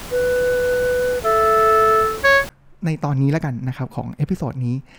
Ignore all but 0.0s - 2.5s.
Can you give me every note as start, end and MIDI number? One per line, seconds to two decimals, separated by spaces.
0.11 1.18 71
1.24 2.18 69
1.24 2.01 76
2.24 2.39 73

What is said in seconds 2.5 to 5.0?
ในตอนนี้แล้วกันนะครับของ episode นี้